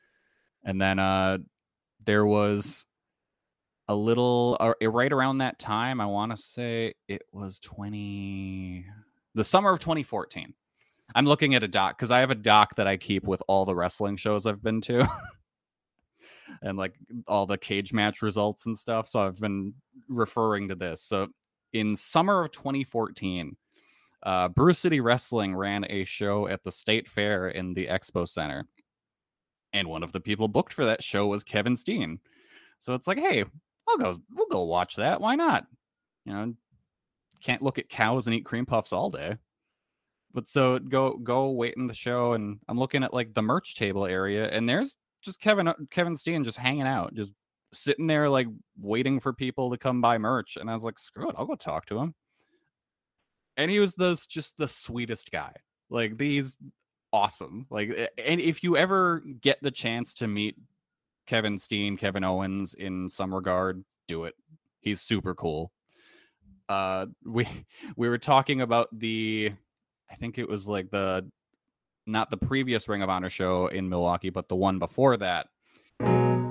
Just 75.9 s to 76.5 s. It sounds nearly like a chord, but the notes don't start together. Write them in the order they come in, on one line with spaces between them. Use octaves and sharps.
B2 G#3 F#3